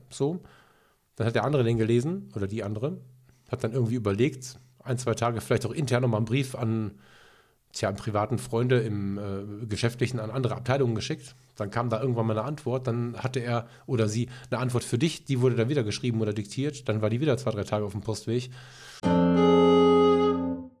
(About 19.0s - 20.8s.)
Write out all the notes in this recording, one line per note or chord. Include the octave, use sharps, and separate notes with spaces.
F2 C4 D4
G#4